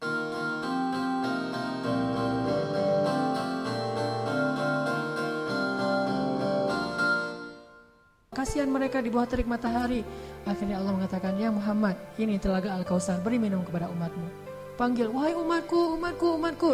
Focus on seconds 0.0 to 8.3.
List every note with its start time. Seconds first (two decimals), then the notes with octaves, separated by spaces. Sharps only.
0.02 D#3 A#3 F4
0.32 D#3 A#3 F4
0.63 F3 C4 G4
0.93 F3 C4 G4
1.23 C3 F3 A#3 D#4
1.53 C3 F3 A#3 D#4
1.84 C2 A#2 F3 C4
2.13 C2 A#2 F3 C4
2.44 A1 G2 D3 G3
2.74 A1 G2 D3 G3
3.04 F3 A3 C4 G4 D5
3.35 F3 A3 C4 G4 D5
3.65 A#2 A3 D4 G4
3.96 A#2 A3 D4 G4
4.26 D3 A3 C4 F4
4.56 D3 A3 C4 F4
4.86 D#3 A#3 F4 C5
5.16 D#3 A#3 F4 C5
5.46 C3 G3 D4 F4
5.78 C3 G3 D4 F4
6.07 D2 C3 G3
6.37 D2 C3 G3
6.68 F3 A#3 D4 F4 A#4
6.98 F3 A#3 D4 F4 A#4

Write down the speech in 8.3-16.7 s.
Kasihan mereka di bawah terik matahari. Akhirnya Allah mengatakan, Ya Muhammad, ini telaga Al-Kausar. Beri minum kepada umatmu panggil, wahai umatku, umatku, umatku.